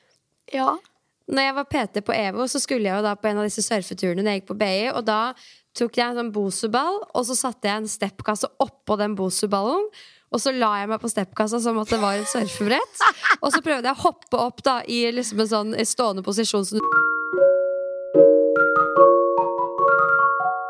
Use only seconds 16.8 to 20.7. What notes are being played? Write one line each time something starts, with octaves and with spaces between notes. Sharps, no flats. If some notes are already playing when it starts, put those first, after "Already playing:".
Already playing: D#4 F#4 A#4 C#6
F6
F#4 C#5
D#4 F#4 A#4 C#5
F6
D#6
F4 A#4 C#5 C#6
A#5
B5
F#4 A#4 C#5 C#6
F6
D#6
F6
C#6
F#5